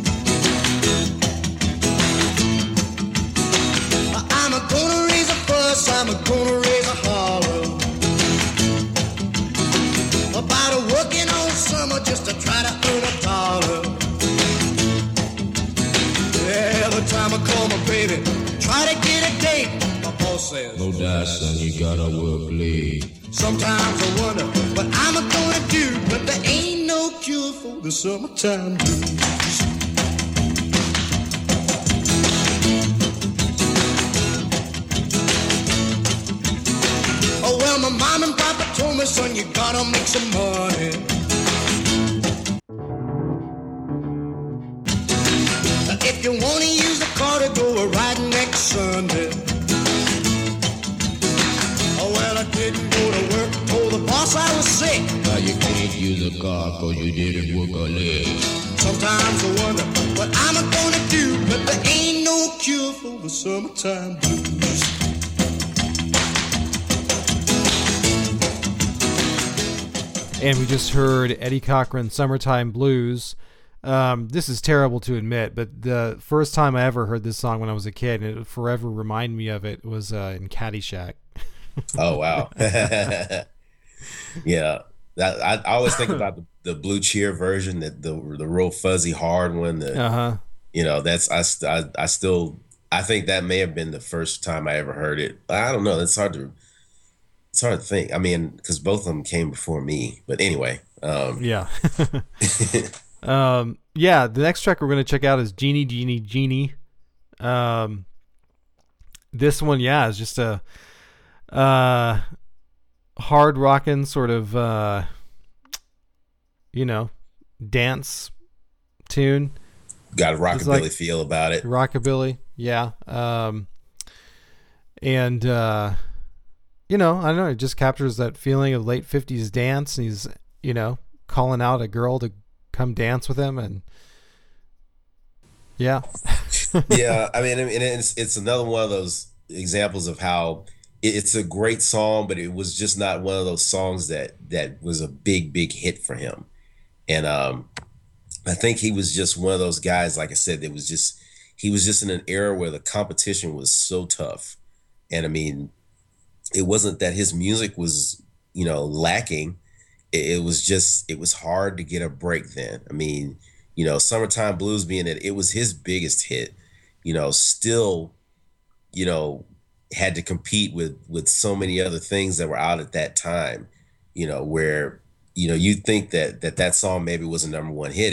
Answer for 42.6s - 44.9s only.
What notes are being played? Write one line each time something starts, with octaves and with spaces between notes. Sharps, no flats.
A2
D2 D3
C2 C3
B2
D2 D3
E2 E3
C2 C3
D2 D3
D2 D3
D2 D3
B2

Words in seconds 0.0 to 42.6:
I'm a fuss. I'm gonna just to try to earn a dollar Every time I call my baby, try to get a date My boss says, No doubt, son, you gotta work late. sometimes I wonder what I'm gonna do But there ain't no cure for the summertime blues Oh well, my mom and papa told me, son, you gotta make some money.